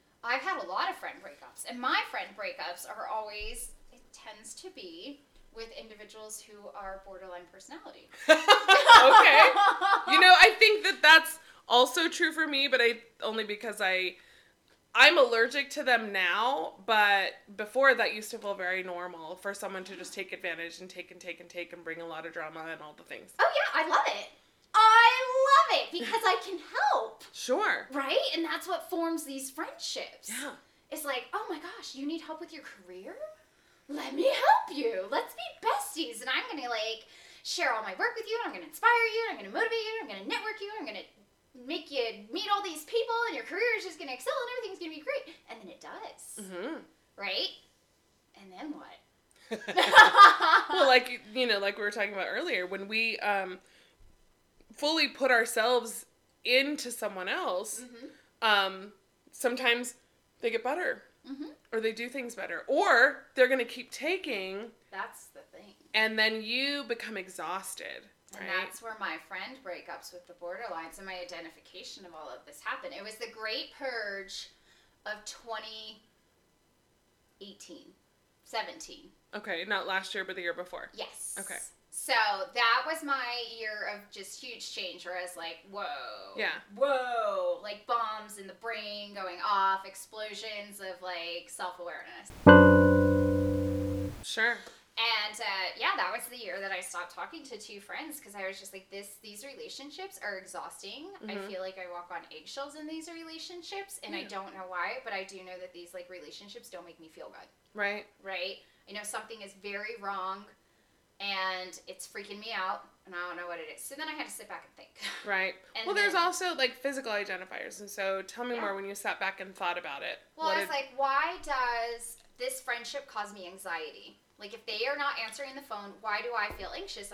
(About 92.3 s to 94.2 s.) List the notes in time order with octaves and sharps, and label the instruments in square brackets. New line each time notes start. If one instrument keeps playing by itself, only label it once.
[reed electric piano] F#2 D4 B4 C5 F#6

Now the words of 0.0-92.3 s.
I've had a lot of friend breakups, and my friend breakups are always it tends to be with individuals who are borderline personality. okay. You know, I think that that's also true for me, but I only because I I'm allergic to them now, but before that used to feel very normal for someone to just take advantage and take and take and take and bring a lot of drama and all the things. Oh yeah, I love it. I love it because I can help. Sure. Right? And that's what forms these friendships. Yeah. It's like, oh my gosh, you need help with your career? Let me help you. Let's be besties. And I'm going to like share all my work with you. And I'm going to inspire you. And I'm going to motivate you. And I'm going to network you. And I'm going to make you meet all these people. And your career is just going to excel and everything's going to be great. And then it does. Mm-hmm. Right? And then what? well, like you know, like we were talking about earlier, when we um, fully put ourselves into someone else, mm-hmm. um, sometimes they get better. Mm-hmm. Or they do things better. Or they're going to keep taking. That's the thing. And then you become exhausted. And that's where my friend breakups with the borderlines and my identification of all of this happened. It was the great purge of 2018, 17. Okay, not last year, but the year before. Yes. Okay. So that was my year of just huge change where I was like, whoa. Yeah. Whoa. Like bombs in the brain going off, explosions of like self awareness.